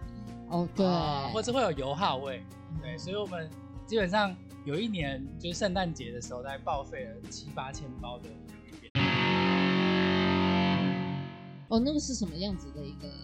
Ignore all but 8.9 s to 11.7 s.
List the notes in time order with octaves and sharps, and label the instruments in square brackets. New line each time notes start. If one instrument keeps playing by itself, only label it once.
[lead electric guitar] C#3 F#3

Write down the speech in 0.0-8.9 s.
哦，对，呃、或者会有油耗味。对，所以我们基本上有一年就是圣诞节的时候，大概报废了七八千包的洋芋片。